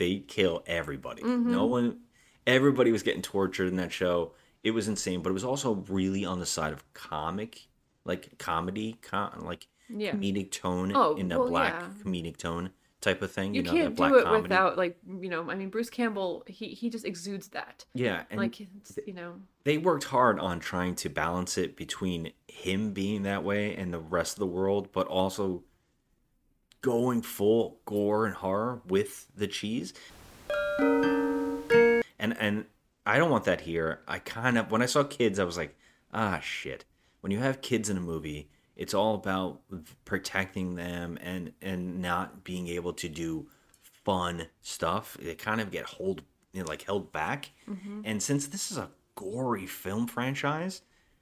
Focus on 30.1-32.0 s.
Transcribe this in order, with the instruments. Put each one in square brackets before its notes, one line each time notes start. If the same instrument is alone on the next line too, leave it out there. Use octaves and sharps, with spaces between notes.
[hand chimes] D5 F6
C#4 A#4
[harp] D4 G6
[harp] A#3 A#4 [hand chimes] G#6 C#7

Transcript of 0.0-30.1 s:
They kill everybody. No one, everybody was getting tortured in that show. It was insane, but it was also really on the side of comic, like comedy, com- like Yeah. comedic tone Oh, in a well, black yeah. comedic tone type of thing. You You, know, can't black do it comedy. without like you know. I mean, Bruce Campbell. He he just exudes that. yeah, and like it's, you know. they worked hard on trying to balance it between him being that way and the rest of the world, but also going full gore and horror with the cheese.